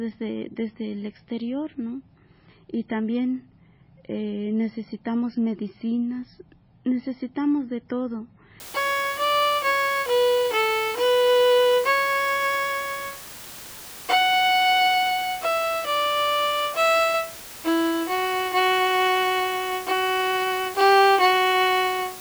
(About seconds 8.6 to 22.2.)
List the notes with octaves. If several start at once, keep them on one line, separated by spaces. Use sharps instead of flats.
C#5
D5
C#5
B4
A4
B4
C#5
F#5
E5
D5
E5
E4
F#4
F#4
F#4
G4
F#4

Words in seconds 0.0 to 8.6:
desde, desde el exterior, ¿no? Y también eh, necesitamos medicinas, necesitamos de todo